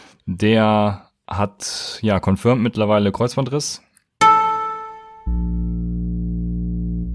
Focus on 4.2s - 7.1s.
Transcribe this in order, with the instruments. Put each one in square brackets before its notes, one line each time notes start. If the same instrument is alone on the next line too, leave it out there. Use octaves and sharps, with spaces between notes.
[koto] A4
[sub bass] A#1